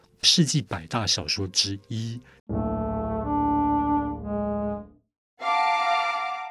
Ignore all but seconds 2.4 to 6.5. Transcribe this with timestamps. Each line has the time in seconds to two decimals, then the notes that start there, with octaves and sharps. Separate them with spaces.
2.49 D1 A#1 A3
3.24 D4
4.18 G#3
5.41 F5 F#5 A5 A#5 D6